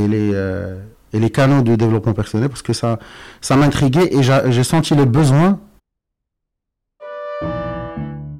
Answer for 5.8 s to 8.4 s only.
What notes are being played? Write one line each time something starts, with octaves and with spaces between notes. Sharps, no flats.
B4 D5
E1 A#1 E2 E3 D#4
D2 A3 D4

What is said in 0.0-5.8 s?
et les, euh, et les canaux de développement personnel parce que ça, ça m'intriguait et j'a- j'ai senti le besoin